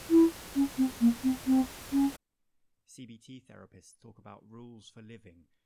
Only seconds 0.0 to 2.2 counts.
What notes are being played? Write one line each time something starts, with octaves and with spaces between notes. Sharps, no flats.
E4
C#4
C4
A#3
C4
C4
C#4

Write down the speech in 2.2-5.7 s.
CBT therapists talk about rules for living,